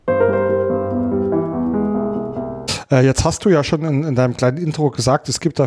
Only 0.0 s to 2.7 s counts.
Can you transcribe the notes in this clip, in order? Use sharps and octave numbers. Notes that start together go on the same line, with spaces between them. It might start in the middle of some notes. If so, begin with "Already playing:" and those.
G2 C5
A#4
G3 C5
G3
G2
E2
G3
E3
E2
G#3
C2
C2
C2